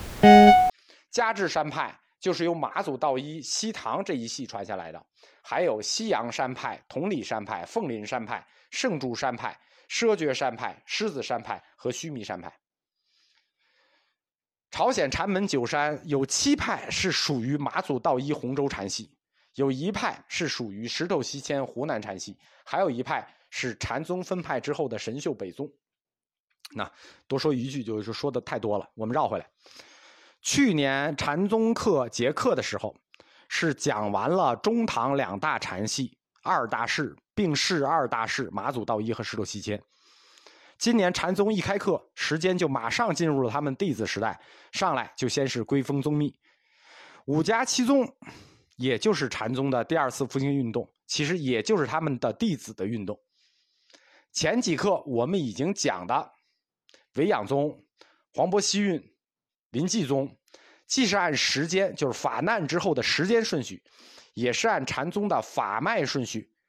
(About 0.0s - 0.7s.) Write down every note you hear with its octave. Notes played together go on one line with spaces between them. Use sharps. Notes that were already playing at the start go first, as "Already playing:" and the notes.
G#3 F#5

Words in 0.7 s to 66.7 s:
迦智山派。就是由马祖道一、西塘这一系传下来的，还有西洋山派、同里山派、凤林山派、圣珠山派、奢觉山派、狮子山派和须弥山派。朝鲜禅门九山有七派是属于马祖道一洪州禅系，有一派是属于石头西迁湖南禅系，还有一派是禅宗分派之后的神秀北宗。那多说一句，就是说的太多了，我们绕回来。去年禅宗课结课的时候，是讲完了中唐两大禅系二大士，并释二大士马祖道一和石头西迁。今年禅宗一开课，时间就马上进入了他们弟子时代，上来就先是归封宗密，五家七宗，也就是禅宗的第二次复兴运动，其实也就是他们的弟子的运动。前几课我们已经讲的。维养宗、黄伯希运、临济宗，既是按时间，就是法难之后的时间顺序，也是按禅宗的法脉顺序